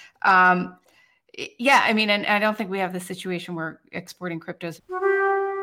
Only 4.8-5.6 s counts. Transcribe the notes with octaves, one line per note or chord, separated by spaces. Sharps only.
F#4
G4